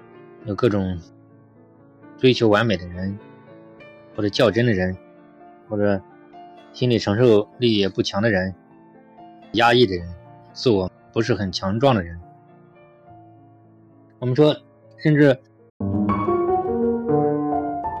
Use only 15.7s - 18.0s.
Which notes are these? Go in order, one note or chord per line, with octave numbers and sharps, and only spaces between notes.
G2
G#2
C#6
F4
F#4
A#3
A#4
D3
F5
A5